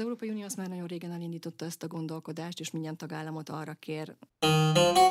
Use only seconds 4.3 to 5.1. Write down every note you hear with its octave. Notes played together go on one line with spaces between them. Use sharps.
D#3
F3
F#4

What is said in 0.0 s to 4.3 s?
Európai Unió azt már nagyon régen elindította ezt a gondolkodást, és minden tagállamot arra kér